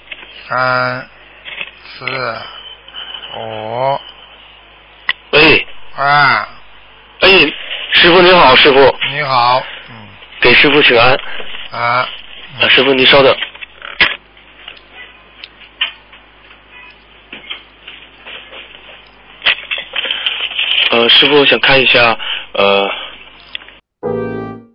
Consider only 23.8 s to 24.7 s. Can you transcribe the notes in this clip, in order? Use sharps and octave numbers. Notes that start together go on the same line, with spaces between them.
A1 A#3 G4 G#4 B4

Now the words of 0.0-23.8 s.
三、四、五。喂，啊，哎，师傅您好，师傅，你好，嗯给师傅请安。啊，啊，师傅您稍等。呃，师傅，我想看一下，呃，